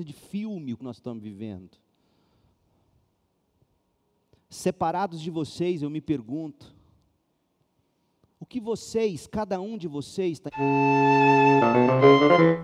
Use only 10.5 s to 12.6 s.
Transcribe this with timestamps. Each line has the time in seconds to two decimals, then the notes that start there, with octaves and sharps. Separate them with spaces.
10.58 C#3 A5
11.61 A#2
11.74 B2
11.88 C3
12.02 C#3 C6
12.20 D3
12.29 F3
12.38 E3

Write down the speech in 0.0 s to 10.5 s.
de filme o que nós estamos vivendo. Separados de vocês, eu me pergunto, o que vocês, cada um de vocês, está